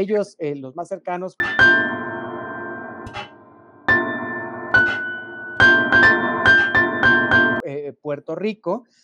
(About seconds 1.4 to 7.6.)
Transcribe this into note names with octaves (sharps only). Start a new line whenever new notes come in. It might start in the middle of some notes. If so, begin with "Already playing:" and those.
Already playing: A6
G6
A6
F#6
G6
G6
A6
G6
A6
G6
G6